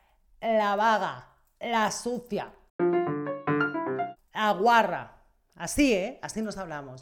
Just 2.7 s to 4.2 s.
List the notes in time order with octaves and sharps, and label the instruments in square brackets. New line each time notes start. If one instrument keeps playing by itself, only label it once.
[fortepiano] F3
F4
D3
C#5
D3
F6
E4
C3
F5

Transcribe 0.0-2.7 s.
la vaga, la sucia,